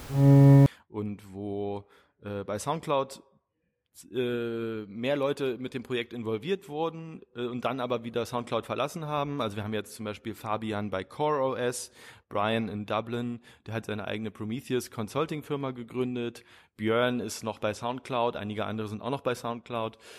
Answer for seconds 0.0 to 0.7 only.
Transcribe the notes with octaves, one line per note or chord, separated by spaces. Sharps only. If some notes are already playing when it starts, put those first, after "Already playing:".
C#3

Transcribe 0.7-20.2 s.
und wo äh, bei SoundCloud äh, mehr Leute mit dem Projekt involviert wurden äh, und dann aber wieder SoundCloud verlassen haben. Also wir haben jetzt zum Beispiel Fabian bei CoreOS, Brian in Dublin, der hat seine eigene Prometheus Consulting Firma gegründet. Björn ist noch bei SoundCloud, einige andere sind auch noch bei SoundCloud.